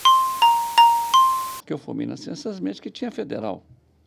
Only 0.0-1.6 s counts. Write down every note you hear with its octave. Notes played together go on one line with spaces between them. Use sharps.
C6
A#5
A#5
C6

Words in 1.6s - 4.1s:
que eu formei nas ciências médicas, que tinha federal.